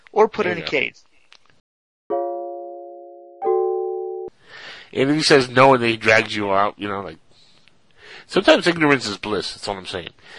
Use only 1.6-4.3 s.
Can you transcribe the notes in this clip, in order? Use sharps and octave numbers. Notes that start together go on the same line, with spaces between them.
F4 G#4 C#5 F5
F#4 A4 D5 G5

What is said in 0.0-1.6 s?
or put There in a go. cage?